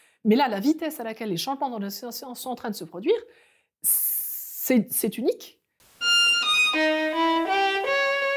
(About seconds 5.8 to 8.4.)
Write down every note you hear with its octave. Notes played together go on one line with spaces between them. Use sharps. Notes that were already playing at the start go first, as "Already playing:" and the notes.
F6
D#6
D#4
E4
G4
C#5